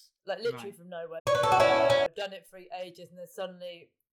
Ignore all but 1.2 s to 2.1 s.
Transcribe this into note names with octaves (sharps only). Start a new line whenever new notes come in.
C#5
B4
A4
F#4
C#4 E4
C#4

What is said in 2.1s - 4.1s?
I've done it for ages and then suddenly